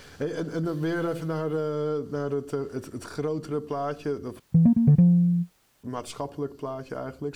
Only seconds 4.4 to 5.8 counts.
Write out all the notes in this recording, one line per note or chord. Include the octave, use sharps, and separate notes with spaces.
E3
A#3
A#3
D3
F3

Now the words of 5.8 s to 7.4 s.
maatschappelijk plaatje eigenlijk.